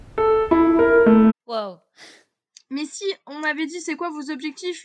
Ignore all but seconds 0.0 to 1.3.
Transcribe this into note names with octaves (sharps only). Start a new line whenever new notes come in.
A4
E4
A#4
A3